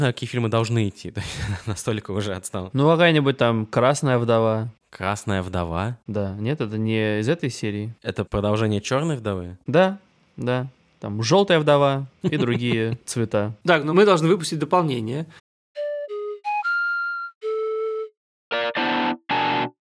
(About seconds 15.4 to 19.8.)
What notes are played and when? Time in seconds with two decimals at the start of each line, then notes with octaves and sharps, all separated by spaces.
15.76 D5
16.09 G#4
16.45 G#5
16.64 F6
17.42 A4
18.52 A#4 D5
18.77 B3 D4 E4 C5 D5
19.31 B2 D4 F#4 A#4 G#5 A5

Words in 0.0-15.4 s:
знаю, какие фильмы должны идти. Настолько уже отстал. Ну, какая-нибудь там Красная вдова. «Красная вдова». Да, нет, это не из этой серии. Это продолжение «Черной вдовы». Да, да. Там желтая вдова и другие цвета. Так, но мы должны выпустить дополнение,